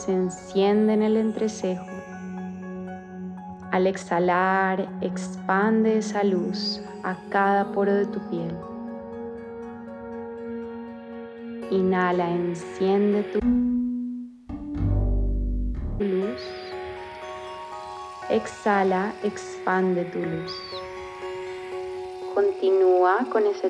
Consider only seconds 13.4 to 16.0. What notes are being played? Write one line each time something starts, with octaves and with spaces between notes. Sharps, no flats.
B3
D4
G1 E2
D1 C#2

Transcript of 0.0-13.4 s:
se enciende en el entrecejo. Al exhalar, expande esa luz a cada poro de tu piel. Inhala, enciende tu